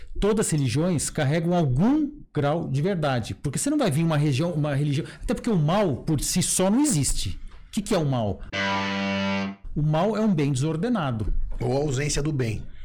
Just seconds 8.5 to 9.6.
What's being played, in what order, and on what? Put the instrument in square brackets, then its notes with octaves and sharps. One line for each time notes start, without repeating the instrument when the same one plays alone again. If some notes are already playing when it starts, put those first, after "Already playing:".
[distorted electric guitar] G2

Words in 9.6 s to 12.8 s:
O mal é um bem desordenado. Ou a ausência do bem.